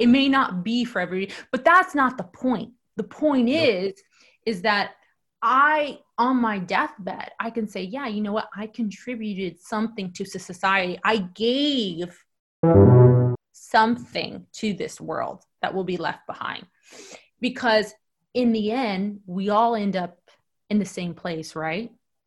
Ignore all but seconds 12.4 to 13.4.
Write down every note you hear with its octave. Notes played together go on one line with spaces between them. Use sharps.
E3
G2
B2